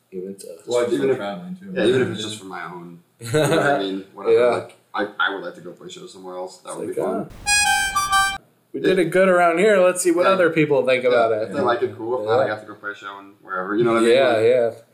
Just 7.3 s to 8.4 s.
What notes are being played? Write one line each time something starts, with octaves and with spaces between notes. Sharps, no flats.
G#5
G5
D6
G5